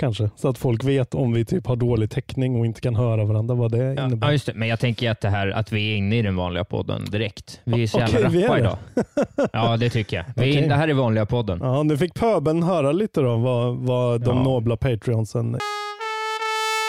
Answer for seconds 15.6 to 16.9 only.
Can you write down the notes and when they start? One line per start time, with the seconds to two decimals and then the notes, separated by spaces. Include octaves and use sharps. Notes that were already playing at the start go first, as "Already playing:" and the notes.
Already playing: G#4
16.00 A4
16.40 A4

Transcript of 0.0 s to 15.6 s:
kanske. Så att folk vet om vi typ har dålig täckning och inte kan höra varandra vad det Ja, innebär. ja, just det. Men jag tänker att det här att vi är inne i den vanliga podden direkt. Vi är så jävla är rappa idag. Ja, det tycker jag. Vi är Okej. in, det här är vanliga podden. Ja, nu fick pöbeln höra lite då vad, vad de Ja. nobla Patreonsen